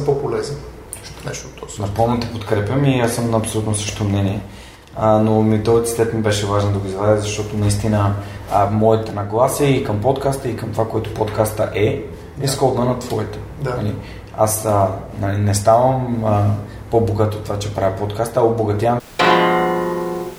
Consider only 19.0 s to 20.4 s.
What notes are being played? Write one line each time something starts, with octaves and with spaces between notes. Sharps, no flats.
G2 B2 F3 G#3